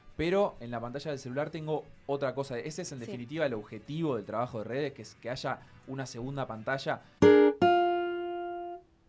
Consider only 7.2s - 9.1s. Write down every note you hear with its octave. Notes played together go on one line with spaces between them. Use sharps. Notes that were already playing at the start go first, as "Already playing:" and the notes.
D4 G#4 A#4
F4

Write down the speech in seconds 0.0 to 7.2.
pero en la pantalla del celular tengo otra cosa. Ese es en definitiva el objetivo del trabajo de redes, que es que haya una segunda pantalla